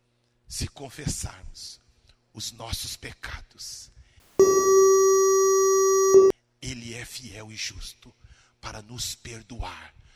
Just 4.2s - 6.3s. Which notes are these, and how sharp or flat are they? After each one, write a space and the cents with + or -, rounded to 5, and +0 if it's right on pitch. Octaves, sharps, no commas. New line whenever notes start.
G4 -30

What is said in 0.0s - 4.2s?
se confessarmos os nossos pecados,